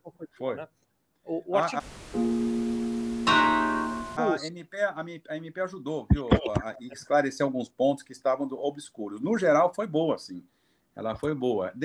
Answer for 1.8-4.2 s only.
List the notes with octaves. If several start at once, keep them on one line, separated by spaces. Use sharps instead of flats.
A#3 F4 G#4
C#4 D#4 G4 E5 A#5 C6 F#6